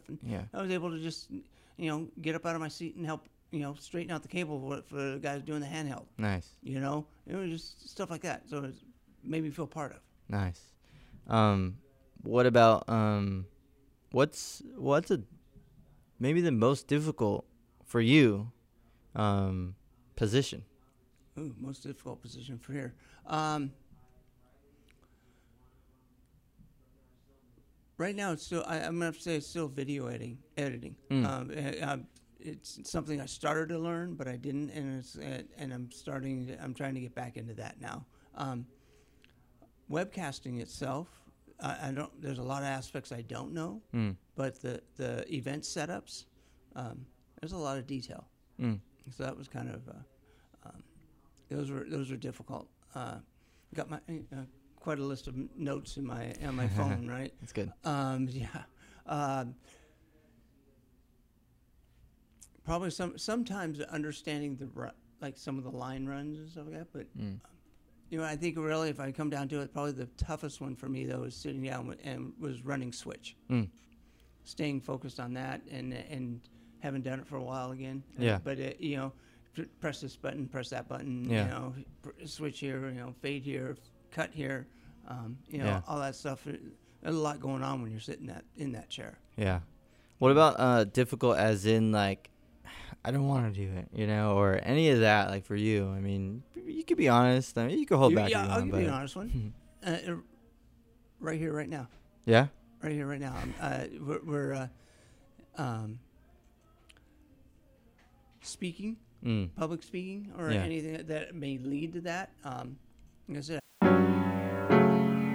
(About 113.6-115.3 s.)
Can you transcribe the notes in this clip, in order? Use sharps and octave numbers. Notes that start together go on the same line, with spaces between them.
G2 F#3 C#4
C#3 F#3 A3